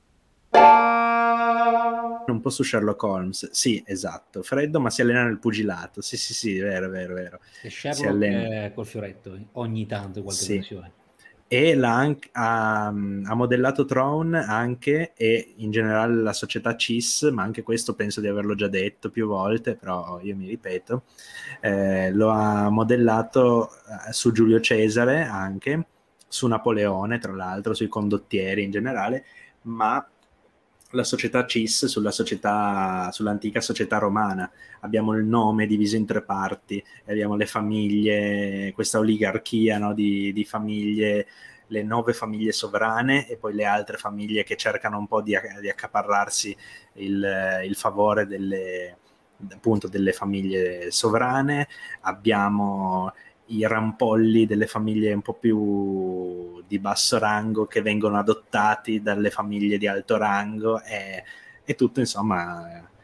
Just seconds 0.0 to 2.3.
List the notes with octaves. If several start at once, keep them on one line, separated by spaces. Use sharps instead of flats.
A#3 D5 F5 A5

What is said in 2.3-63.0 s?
un po' su Sherlock Holmes. Sì esatto. Freddo ma si allena nel pugilato. Sì sì sì vero vero vero. E Sherlock col fioretto ogni tanto qualche sì. versione e ha, ha, modellato Tron anche e in generale la società CIS, ma anche questo penso di averlo già detto più volte, però io mi ripeto, eh, lo ha modellato eh, su Giulio Cesare anche, su Napoleone tra l'altro, sui condottieri in generale, ma la società CIS sulla società, sull'antica società romana. Abbiamo il nome diviso in tre parti, abbiamo le famiglie, questa oligarchia no, di, di, famiglie, le nove famiglie sovrane e poi le altre famiglie che cercano un po' di, di accaparrarsi il, il favore delle, appunto, delle famiglie sovrane. Abbiamo i rampolli delle famiglie un po' più di basso rango che vengono adottati dalle famiglie di alto rango e, e tutto insomma